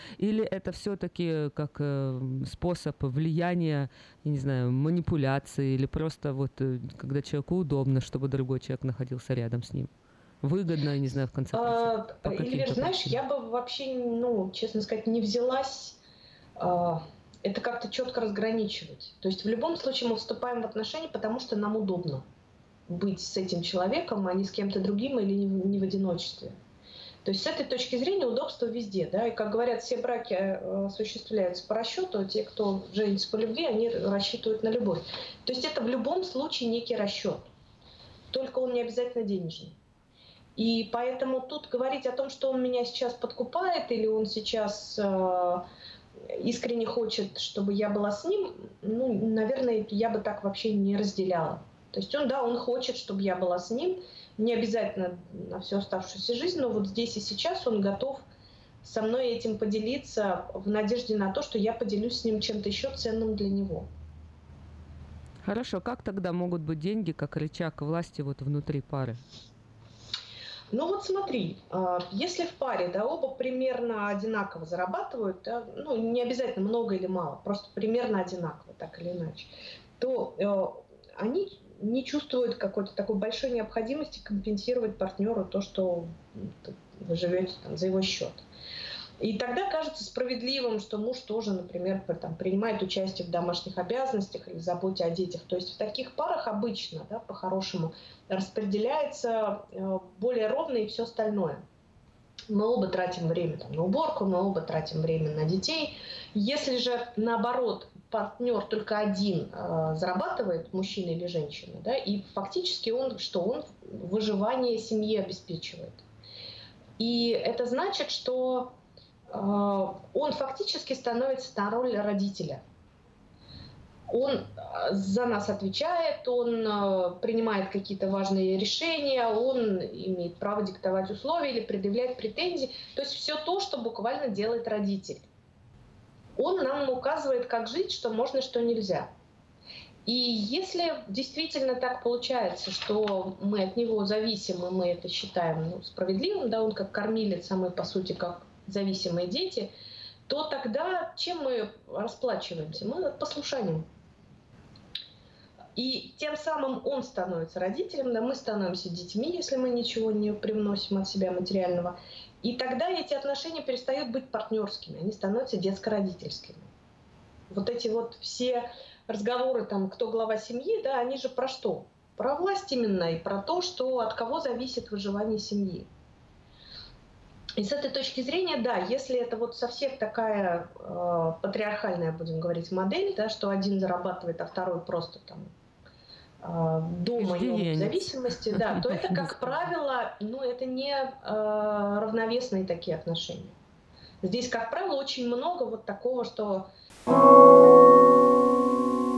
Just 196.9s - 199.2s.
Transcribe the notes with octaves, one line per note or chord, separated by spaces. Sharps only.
B2 E3 C4 C#4
F#4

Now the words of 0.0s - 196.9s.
или это все-таки как э, способ влияния, я не знаю, манипуляции, или просто вот э, когда человеку удобно, чтобы другой человек находился рядом с ним? Выгодно, не знаю, в конце концов? А, Или, знаешь, я бы вообще, ну, честно сказать, не взялась а, это как-то четко разграничивать. То есть в любом случае мы вступаем в отношения, потому что нам удобно быть с этим человеком, а не с кем-то другим или не в одиночестве. То есть с этой точки зрения удобство везде. Да? И, как говорят, все браки э, осуществляются по расчету, а те, кто женится по любви, они рассчитывают на любовь. То есть это в любом случае некий расчет. Только он не обязательно денежный. И поэтому тут говорить о том, что он меня сейчас подкупает или он сейчас э, искренне хочет, чтобы я была с ним, ну, наверное, я бы так вообще не разделяла. То есть он, да, он хочет, чтобы я была с ним, не обязательно на всю оставшуюся жизнь, но вот здесь и сейчас он готов со мной этим поделиться в надежде на то, что я поделюсь с ним чем-то еще ценным для него. Хорошо, как тогда могут быть деньги как рычаг власти вот внутри пары? Ну вот смотри, а, если в паре да, оба примерно одинаково зарабатывают, да, ну не обязательно много или мало, просто примерно одинаково, так или иначе, то э, они не чувствуют какой-то такой большой необходимости компенсировать партнеру то, что вы живете там, за его счет. И тогда кажется справедливым, что муж тоже, например, там, принимает участие в домашних обязанностях или заботе о детях. То есть в таких парах обычно, да, по-хорошему, распределяется э, более ровно и все остальное. Мы оба тратим время там, на уборку, мы оба тратим время на детей. Если же наоборот партнер только один э, зарабатывает, мужчина или женщина, да, и фактически он, что он выживание семьи обеспечивает. И это значит, что он фактически становится на роль родителя. Он э, за нас отвечает, он э, принимает какие-то важные решения, он имеет право диктовать условия или предъявлять претензии. То есть все то, что буквально делает родитель. Он нам указывает, как жить, что можно, что нельзя. И если действительно так получается, что мы от него зависим, и мы это считаем ну, справедливым, да, он как кормилец, а мы, по сути, как зависимые дети, то тогда чем мы расплачиваемся? Мы послушанием. И тем самым он становится родителем, да, мы становимся детьми, если мы ничего не привносим от себя материального. И тогда эти отношения перестают быть партнерскими, они становятся детско-родительскими. Вот эти вот все разговоры, там, кто глава семьи, да, они же про что? Про власть именно и про то, что от кого зависит выживание семьи. И с этой точки зрения, да, если это вот совсем такая э, патриархальная, будем говорить, модель, да, что один зарабатывает, а второй просто там э, дома и в зависимости, да, то это, как правило, ну, это не э, равновесные такие отношения. Здесь, как правило, очень много вот такого, что